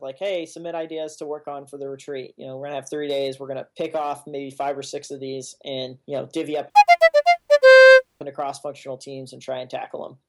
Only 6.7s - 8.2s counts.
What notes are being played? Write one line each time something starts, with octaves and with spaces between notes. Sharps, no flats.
G#5
F5
E5
D5
F5
D5
C5